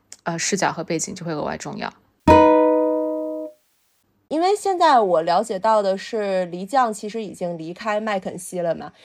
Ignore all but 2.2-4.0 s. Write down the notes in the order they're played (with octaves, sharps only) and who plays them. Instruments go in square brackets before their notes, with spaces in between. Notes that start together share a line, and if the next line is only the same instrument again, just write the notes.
[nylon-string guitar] D#4 B4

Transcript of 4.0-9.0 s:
因为现在我了解到的是，黎酱其实已经离开麦肯锡了嘛。